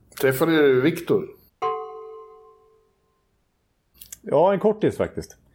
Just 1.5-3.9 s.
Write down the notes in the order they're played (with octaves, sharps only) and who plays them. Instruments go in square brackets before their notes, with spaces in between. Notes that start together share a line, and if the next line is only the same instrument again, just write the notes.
[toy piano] G4 A4 F#5 C6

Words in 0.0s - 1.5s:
Träffade du Viktor?